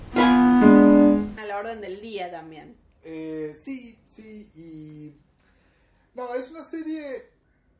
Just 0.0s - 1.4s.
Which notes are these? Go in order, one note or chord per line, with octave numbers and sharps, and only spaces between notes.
B3 F4 B4 G#5
G#3 D4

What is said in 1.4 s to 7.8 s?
a la orden del día también. Eh, sí, sí, y nada, es una serie